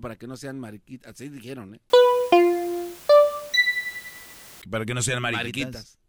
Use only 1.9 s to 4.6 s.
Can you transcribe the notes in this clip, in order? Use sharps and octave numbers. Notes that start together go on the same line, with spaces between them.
B4
F4
D5
B6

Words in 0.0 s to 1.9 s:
para que no sean mariquitas. Así dijeron, ¿eh?